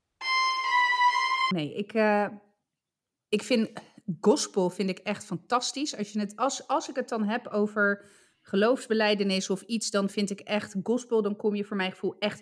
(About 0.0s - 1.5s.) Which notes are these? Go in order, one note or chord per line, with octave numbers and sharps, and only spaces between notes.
C6
B5
C6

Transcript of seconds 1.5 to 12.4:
Nee, ik, eh, ik vind gospel vind ik echt fantastisch. Als, je het, als, als ik het dan heb over geloofsbeleidenis of iets, dan vind ik echt gospel, dan kom je voor mijn gevoel echt